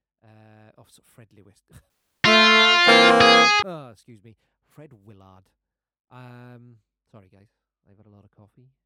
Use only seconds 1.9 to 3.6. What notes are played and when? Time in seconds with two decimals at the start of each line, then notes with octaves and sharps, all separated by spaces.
2.25 A3 F4
2.86 E3 A#3 C4
3.21 G#4